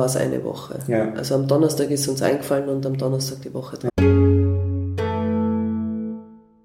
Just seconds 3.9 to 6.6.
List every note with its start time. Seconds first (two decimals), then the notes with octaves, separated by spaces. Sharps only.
3.98 F#2 C#4 G#4
4.98 E3 A3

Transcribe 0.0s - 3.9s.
war es eine Woche. Ja. Also am Donnerstag ist uns eingefallen und am Donnerstag die Woche drauf